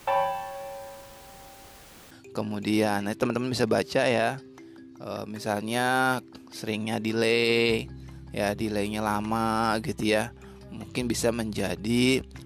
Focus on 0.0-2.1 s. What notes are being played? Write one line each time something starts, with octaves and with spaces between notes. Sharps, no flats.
C#5 G5 A5 B5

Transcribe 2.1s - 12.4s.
Kemudian nah, teman-teman bisa baca ya. Uh, misalnya seringnya delay, ya delaynya lama gitu ya. Mungkin bisa menjadi